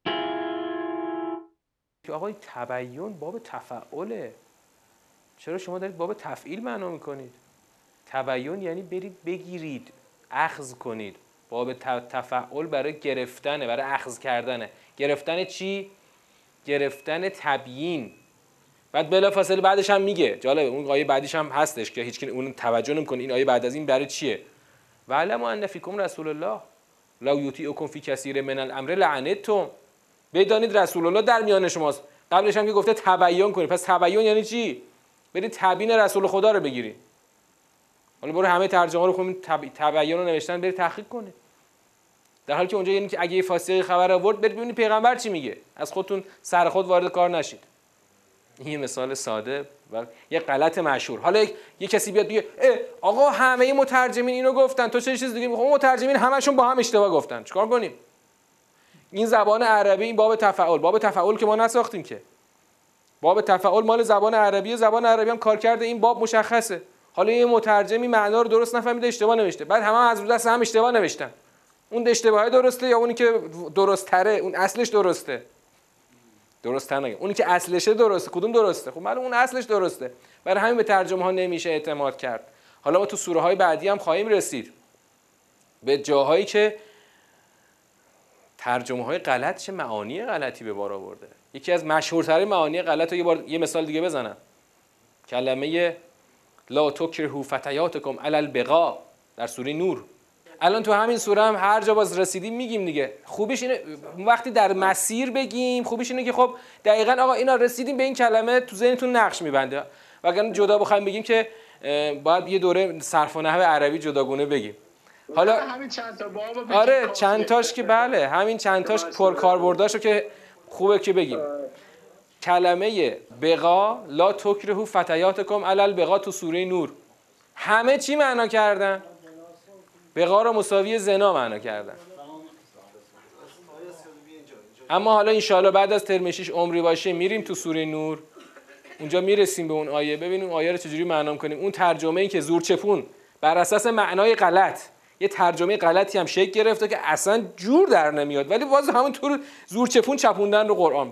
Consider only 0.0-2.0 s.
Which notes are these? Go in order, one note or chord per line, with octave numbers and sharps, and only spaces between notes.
E4 F4 G#4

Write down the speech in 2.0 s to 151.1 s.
که آقای تبیین باب تفعله. چرا شما دارید باب تفعیل معنا می‌کنید؟ تبیین یعنی برید بگیرید اخذ کنید. باب تفعل برای گرفتنه برای اخذ کردنه. گرفتن چی؟ گرفتن تبیین. بعد بلا فاصله بعدش هم میگه جالب اون آیه بعدیش هم هستش که هیچ اون توجه نمی‌کنه. این آیه بعد از این برای چیه؟ وعلم ان فیکم رسول الله. لا یطیعکم فی کثیر من الامر لعنتم. بدانید رسول الله در میان شماست. قبلش هم که گفته تبیین کنید. پس تبیین یعنی چی؟ برید تبیین رسول خدا رو بگیرید. حالا برو همه ترجمه رو خونید تبیین رو نوشتن برید تحقیق کنید. در حالی که اونجا یعنی که اگه فاسقی خبر آورد برید ببینید پیغمبر چی میگه. از خودتون سر خود وارد کار نشید. این مثال ساده و یه غلط مشهور. حالا یه کسی بیاد بگه آقا همه مترجمین اینو گفتن تو چه چیز دیگه میگی مترجمین همشون با هم اشتباه گفتن. چیکار کنیم؟ این زبان عربی این باب تفعول باب تفعول که ما نساختیم که. باب تفعول مال زبان عربی زبان عربی هم کار کرده. این باب مشخصه. حالا یه مترجمی معنا رو درست نفهمیده اشتباه نوشته. بعد همه از رو دست هم اشتباه نوشتن. اون اشتباهی درسته یا اونی که درست تره اون اصلش درسته. درست نگه اونی که اصلشه درسته. کدوم درسته؟ خب من اون اصلش درسته. برای همین به ترجمه ها نمیشه اعتماد کرد. حالا ما تو سوره های بعدی هم خواهیم رسید. به جاهایی که ترجمه های غلط چه معانی غلطی به بار آورده. یکی از مشهورترین معانی غلط رو یه بار یه مثال دیگه بزنم. کلمه لا تکرهو فتیاتکم علی البقا در سوره نور. الان تو همین سوره هم هر جا باز رسیدیم میگیم دیگه. خوبیش اینه وقتی در مسیر بگیم خوبیش اینه که خب دقیقا آقا اینا رسیدیم به این کلمه تو ذهنتون نقش میبنده. وگرنه جدا بخوایم بگیم که باید یه دوره صرف و نحو عربی جداگونه بگیم. حالا همین چند تا باب آره چند تاش که بله همین چند تاش پرکاربرداشو که خوبه که بگیم. کلمه بقا لا تکرهو فتیاتکم علل بقا تو سوره نور. همه چی معنا کردن؟ بقا مساوی زنا معنا کردن. اما حالا انشاءالله بعد از ترمشیش عمری باشه میریم تو سوره نور. اونجا می‌رسیم به اون آیه. ببینیم آیه رو چجوری معنا کنیم اون ترجمه ای که زورچپون بر اساس معنای غلط. یه ترجمه غلطی هم شکل گرفته که اصلا جور در نمیاد. ولی باز همونطور زورچپون چپوندن رو قرآن.